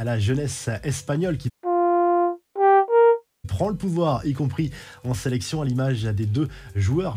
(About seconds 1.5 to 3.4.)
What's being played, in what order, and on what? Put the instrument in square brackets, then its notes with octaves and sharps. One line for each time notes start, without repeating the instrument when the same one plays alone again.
[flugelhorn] F4
G4
A#4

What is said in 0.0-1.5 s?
la jeunesse espagnole qui